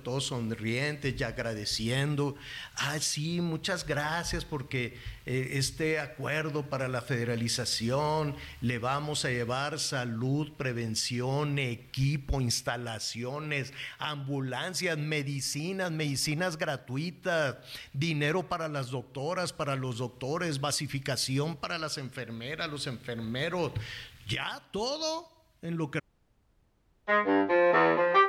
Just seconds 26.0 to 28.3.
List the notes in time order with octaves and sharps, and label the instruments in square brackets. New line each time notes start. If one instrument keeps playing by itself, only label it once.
[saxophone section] G#3
G2
F3
E2
F3
G4